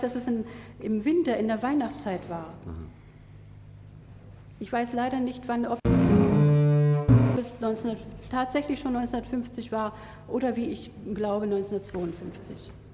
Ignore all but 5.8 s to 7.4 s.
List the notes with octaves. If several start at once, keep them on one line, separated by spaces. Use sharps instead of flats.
F1 F2 A#2
G#1 F2 D#3 G#3
D3
A#2 B3 C#4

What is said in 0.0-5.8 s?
dass es in, im Winter, in der Weihnachtszeit war. Mhm. Ich weiß leider nicht, wann, ob